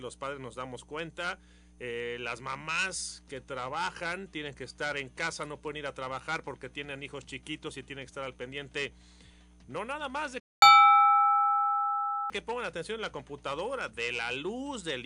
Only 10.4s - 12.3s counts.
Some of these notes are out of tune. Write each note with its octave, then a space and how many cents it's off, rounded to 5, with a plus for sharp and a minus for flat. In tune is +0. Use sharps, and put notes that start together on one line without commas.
G#5 -40 E6 +0